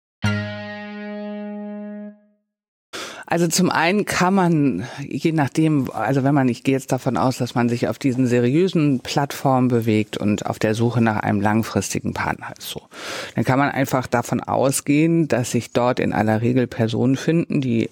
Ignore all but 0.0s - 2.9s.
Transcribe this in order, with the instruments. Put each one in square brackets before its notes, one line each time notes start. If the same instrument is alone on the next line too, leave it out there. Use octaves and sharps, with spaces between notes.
[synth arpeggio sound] G#2 F6 B6 [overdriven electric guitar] G#3